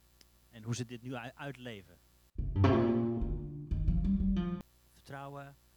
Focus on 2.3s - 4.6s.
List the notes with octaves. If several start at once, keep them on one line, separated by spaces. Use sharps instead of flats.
C3
G2
C3
A#2
D3
D#3
F3
G3
G3
F3